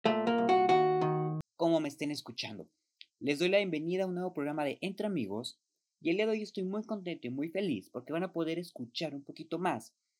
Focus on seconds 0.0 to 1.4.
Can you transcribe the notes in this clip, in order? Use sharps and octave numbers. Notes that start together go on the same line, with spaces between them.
A#2 A3
A#3
C2
F#4
D#2 F#4
D#3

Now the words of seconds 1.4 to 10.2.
como me estén escuchando. Les doy la bienvenida a un nuevo programa de Entre Amigos y el día de hoy estoy muy contento y muy feliz porque van a poder escuchar un poquito más